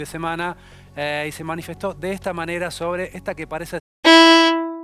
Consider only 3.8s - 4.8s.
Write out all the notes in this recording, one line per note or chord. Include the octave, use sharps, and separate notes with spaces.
E4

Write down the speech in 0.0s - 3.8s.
de semana eh, y se manifestó de esta manera sobre esta que parece